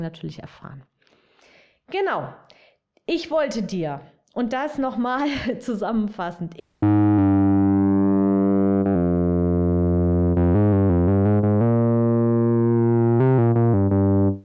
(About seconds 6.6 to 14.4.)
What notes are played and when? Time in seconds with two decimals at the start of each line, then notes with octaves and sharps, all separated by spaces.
6.82 G#2
7.18 G2
8.86 G2
8.95 F2
10.37 F2
10.55 G#2
10.72 G2
10.89 F2
11.08 G2
11.25 G#2
11.43 G#2
11.61 A#2
13.20 C3
13.38 A#2
13.56 A#2
13.73 G2
13.91 G2